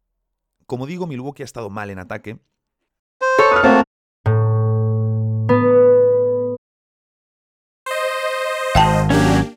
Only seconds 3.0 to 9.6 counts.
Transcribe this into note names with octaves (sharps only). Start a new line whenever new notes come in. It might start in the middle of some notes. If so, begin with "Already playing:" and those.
C5
A4 C#5
B4 D#6 F6
A3 A#3 C4 F#4 A5
A2
B3
C5 D#5
G#1 F5 G5 A5
F#3 A#3 C#4 D4 G4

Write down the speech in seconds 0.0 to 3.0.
Como digo, Milwaukee ha estado mal en ataque.